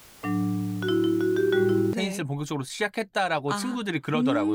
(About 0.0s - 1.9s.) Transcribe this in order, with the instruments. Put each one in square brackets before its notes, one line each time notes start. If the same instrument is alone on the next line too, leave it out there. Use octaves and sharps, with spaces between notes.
[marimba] A2 F#3 D4
F#4
E4
E4
F#4
G4
A2 G3 F#4
E4